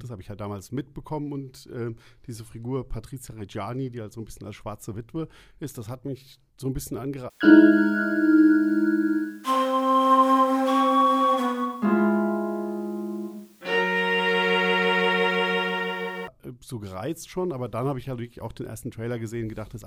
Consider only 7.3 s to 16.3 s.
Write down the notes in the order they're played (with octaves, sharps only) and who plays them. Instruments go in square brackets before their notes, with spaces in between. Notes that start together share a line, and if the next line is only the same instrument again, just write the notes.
[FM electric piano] G#3 D#4 E4 F6 F#6 G#6
[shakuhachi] C4 [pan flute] C6
[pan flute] C#6
[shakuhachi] B3
[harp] G#3 E4 F4
[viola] F#3 A#4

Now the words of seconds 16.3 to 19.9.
so gereizt schon. Aber dann habe ich halt wirklich auch den ersten Trailer gesehen und gedacht, das ist